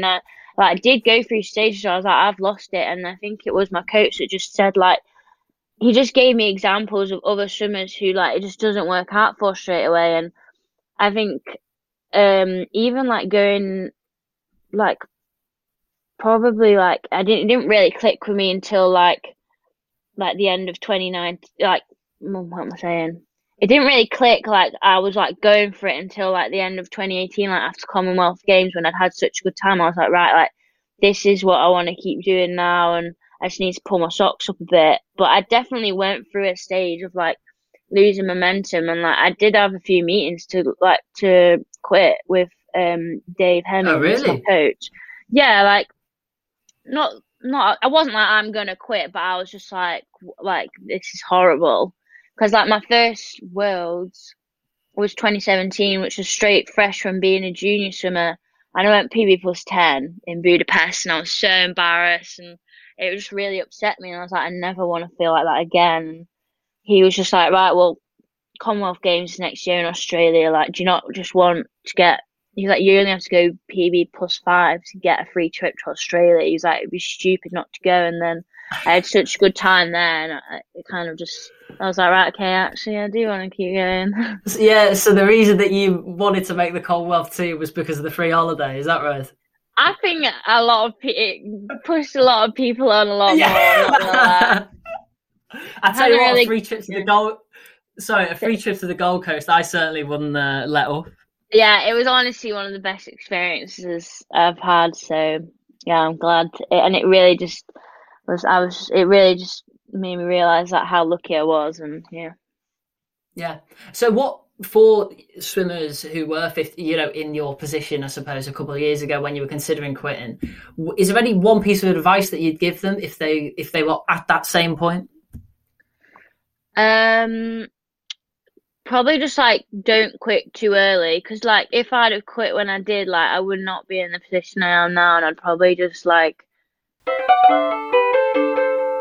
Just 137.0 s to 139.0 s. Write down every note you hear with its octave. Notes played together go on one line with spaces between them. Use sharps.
F#4 C5 E5
G5
D5 F#5
F#5
D4 C5 E5
A4
G4 B4
A4 C5
D4 A4 C5
A4 C5
A4